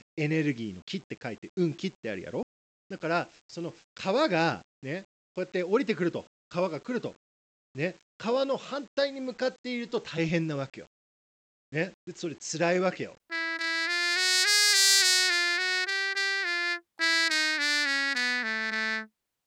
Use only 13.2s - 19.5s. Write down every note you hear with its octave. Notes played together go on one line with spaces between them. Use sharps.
E4
E4
F4
F#4
G#4
G4
F#4
F4
F#4
G4
G4
F4
E4
D#4
D4
C#4
B3
A3
A3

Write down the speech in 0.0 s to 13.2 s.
エネルギーの木って書いて運気ってあるやろだからその川がねこうやって降りてくると川が来るとね川の反対に向かっていると大変なわけよね、でそれ辛いわけよ。